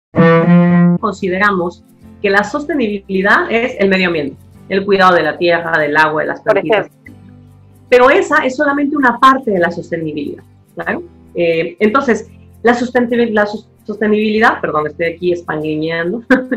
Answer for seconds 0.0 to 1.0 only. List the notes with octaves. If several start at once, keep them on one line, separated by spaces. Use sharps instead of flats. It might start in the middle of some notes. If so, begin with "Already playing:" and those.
E3
F3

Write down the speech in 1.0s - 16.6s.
consideramos que la sostenibilidad es el medio ambiente, el cuidado de la tierra, del agua, de las plantas. Pero esa es solamente una parte de la sostenibilidad, ¿claro? Eh, entonces, la sostenibilidad, sostenibilidad, perdón, estoy aquí españoleando,